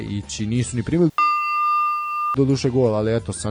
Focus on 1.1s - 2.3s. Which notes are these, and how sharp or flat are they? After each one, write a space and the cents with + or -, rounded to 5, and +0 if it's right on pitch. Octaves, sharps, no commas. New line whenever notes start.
D6 +40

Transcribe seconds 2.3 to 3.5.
do duše gol, ali eto sa